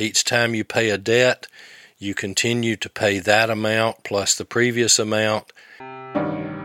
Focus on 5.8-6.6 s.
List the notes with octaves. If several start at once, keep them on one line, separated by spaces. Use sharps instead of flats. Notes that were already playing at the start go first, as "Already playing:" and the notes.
Already playing: C3
A1 G2 D#3 D5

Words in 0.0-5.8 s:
Each time you pay a debt, you continue to pay that amount plus the previous amount